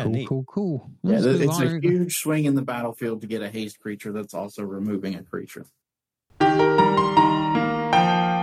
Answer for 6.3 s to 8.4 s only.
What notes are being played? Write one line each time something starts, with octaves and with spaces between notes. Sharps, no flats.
D#3 G4
A#4
G3 A#5
C6
D#3 A#5
A#3
F3 G5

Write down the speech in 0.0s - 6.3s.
cool, neat. cool, cool. Yeah, Let's move it's a on. huge swing in the battlefield to get a haste creature that's also removing a creature.